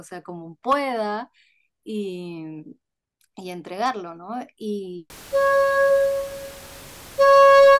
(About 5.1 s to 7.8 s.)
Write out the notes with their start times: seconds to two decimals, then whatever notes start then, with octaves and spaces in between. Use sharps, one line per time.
5.33 C#5
7.19 C#5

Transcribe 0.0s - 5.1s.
sea, como pueda y, y entregarlo, ¿no? Y,